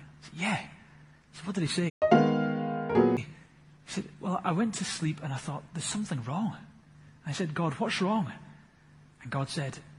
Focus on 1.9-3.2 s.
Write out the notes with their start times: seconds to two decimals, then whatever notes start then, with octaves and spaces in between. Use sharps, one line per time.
2.02 D#5
2.11 D#3 G#3 B3 F5
2.89 A#4
2.95 A#2 F#3 B3 G#4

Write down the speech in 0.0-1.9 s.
I said, yeah. I said, what did he say?